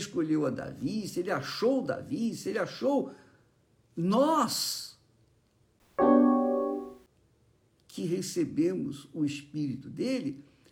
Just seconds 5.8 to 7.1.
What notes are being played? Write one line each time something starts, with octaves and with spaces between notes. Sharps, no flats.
B3 D4 F#4 G4 C#5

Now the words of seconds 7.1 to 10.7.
que recebemos o Espírito dele,